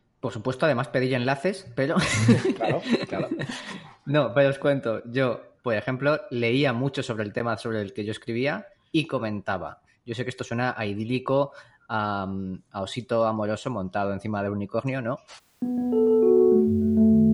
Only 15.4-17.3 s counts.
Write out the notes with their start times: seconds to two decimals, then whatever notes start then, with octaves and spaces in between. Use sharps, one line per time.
15.62 B3
15.77 B3
15.92 A4
16.07 A4
16.23 F#4
16.37 F#4
16.52 A3
16.67 F#2
16.82 A3
16.97 A3
17.12 D#3